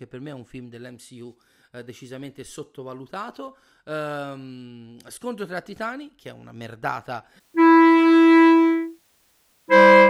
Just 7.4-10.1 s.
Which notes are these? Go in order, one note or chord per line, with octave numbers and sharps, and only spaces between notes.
E4
G3 E4 C5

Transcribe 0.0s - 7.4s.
che per me è un film dell'MCU eh, decisamente sottovalutato, ehm, Scontro tra titani, che è una merdata